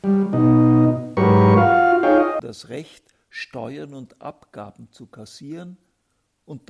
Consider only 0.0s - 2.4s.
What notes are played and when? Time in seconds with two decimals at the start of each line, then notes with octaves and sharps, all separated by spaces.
0.04 G3
0.33 B2 D#4
1.17 G#2 F#3 G4 A#4 B4 C#6
1.57 F4 F#4 F5
2.03 D#4 F4 G#4 C#5 F5 G5
2.19 D#5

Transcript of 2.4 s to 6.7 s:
das Recht, Steuern und Abgaben zu kassieren und